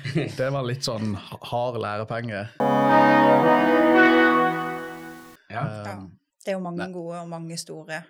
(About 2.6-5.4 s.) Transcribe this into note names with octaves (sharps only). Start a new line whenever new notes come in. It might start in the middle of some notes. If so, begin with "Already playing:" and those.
Already playing: C#3 G#3 B3
D#4
E3 B3 D#4
F#4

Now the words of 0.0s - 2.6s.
Det var litt sånn hard lærepenge.